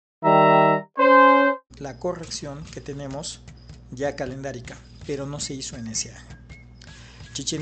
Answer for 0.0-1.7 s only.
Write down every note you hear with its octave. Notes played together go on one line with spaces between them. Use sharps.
D#3 G3 E5 A#5
C#4 C5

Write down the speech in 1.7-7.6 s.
la corrección que tenemos ya calendárica pero no se hizo en ese año. Chichen